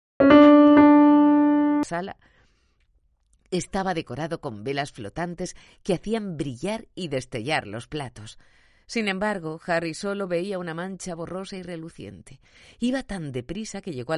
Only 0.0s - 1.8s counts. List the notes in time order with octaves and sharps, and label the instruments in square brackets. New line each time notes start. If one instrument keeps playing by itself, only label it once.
[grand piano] C#4
D4
D4